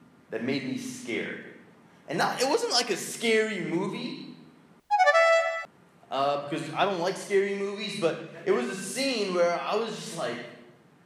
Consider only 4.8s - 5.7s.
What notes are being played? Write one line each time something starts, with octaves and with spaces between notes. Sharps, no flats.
G#5
F#5
D5
E5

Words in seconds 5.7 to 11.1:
uh, because I don't like scary movies, but it was a scene where I was just like,